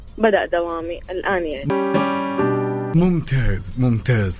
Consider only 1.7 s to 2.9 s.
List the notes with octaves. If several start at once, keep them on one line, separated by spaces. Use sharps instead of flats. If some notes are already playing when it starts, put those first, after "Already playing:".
Already playing: G3 C#4 G4
G3 C#4 G4
B2 G3 D4 G4